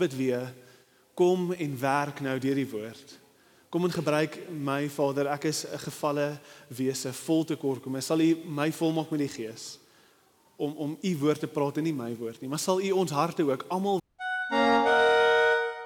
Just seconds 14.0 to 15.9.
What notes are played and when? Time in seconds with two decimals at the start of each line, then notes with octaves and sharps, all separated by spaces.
14.20 F#5
14.51 A#3 C#4 F5 A#5
14.85 A#4 D#5 F#5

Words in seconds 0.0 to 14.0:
bid weer. Kom en werk nou deur die woord. Kom en gebruik my Vader, ek is 'n gefalle wese vol tekort. Kom, sal U my volmaak met die Gees om om U woord te praat en nie my woord nie, maar sal U ons harte ook almal